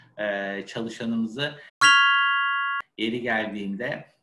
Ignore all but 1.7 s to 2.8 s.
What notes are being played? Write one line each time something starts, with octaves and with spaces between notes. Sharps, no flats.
C#6 F6 G#6 B6 F7 G7